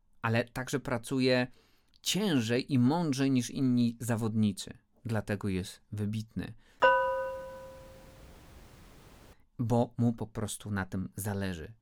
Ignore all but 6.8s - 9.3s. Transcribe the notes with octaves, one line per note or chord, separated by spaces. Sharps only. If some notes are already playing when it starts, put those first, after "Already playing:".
C5 B5 D#6